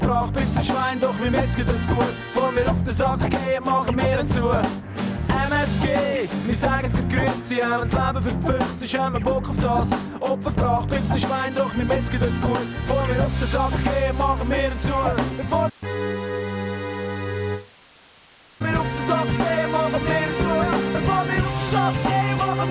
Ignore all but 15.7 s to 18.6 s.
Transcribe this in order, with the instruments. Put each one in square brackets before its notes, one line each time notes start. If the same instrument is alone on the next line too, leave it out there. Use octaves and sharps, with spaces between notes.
[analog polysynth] G2 G#4 B4 A#6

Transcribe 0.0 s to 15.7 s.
gebracht bis ein Schwein, doch wir metzgen das gut. Bevor wir auf den Sack gehen, machen wir ihn zu. MSG, wir sagen den Grüezi, haben das Leben für die Füchse, ist immer Bock auf das. Opfer gebracht bis ein Schwein, doch wir metzgen das gut. Bevor wir auf den Sack gehen, machen wir ihn zu. Bevor